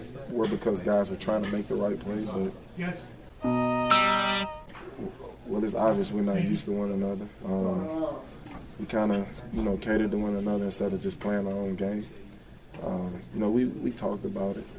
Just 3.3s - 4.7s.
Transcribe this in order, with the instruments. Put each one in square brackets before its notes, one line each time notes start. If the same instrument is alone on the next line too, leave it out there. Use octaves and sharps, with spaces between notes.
[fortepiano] B2 [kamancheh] D#5 A#5
[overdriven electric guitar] G3 [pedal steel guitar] E6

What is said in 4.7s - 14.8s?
well, it's obvious we're not used to one another. Um, we kind of, you know, catered to one another instead of just playing our own game. Uh, you know, we, we talked about it.